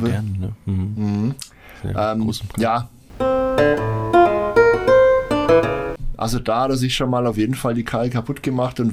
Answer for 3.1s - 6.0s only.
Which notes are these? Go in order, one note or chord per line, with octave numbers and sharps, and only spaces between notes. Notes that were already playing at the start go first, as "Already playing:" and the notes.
C4
D3
A2
F4
G#3
A#4
F#4
C5
D4
E3
C#3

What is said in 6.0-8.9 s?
also da hat er sich schon mal auf jeden Fall die Karre kaputt gemacht und